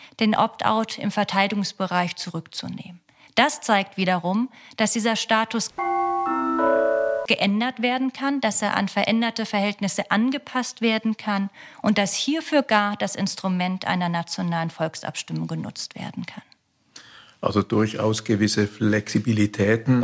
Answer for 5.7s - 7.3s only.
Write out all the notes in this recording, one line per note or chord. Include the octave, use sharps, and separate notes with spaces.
F4 F5 G5 C#6 C7
C4 E4 E6
A4 C#5 D5 E5 B5 F#6